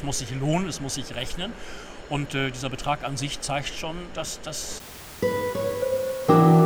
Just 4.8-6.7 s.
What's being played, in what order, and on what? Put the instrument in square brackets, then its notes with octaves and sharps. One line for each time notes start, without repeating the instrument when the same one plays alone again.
[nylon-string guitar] B4
C#5
[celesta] C5
[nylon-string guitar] E3 D4 F#4 [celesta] A#4 G5 D6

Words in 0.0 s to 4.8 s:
muss sich lohnen, es muss sich rechnen. Und äh, dieser Betrag an sich zeigt schon, dass, dass